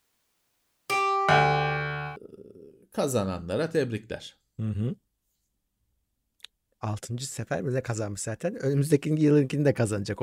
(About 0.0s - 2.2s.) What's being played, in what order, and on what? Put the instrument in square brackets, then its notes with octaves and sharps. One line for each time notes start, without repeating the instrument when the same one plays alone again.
[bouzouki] G4
[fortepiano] D2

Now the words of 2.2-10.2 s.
kazananlara tebrikler. Hı hı. Altıncı sefer bize kazanmış zaten. Önümüzdeki yılınkini de kazanacak.